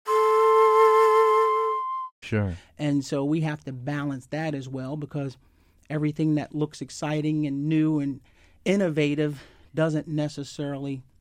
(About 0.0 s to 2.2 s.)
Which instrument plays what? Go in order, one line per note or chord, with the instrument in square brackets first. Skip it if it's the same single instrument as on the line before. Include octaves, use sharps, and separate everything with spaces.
[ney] A4 [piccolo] C6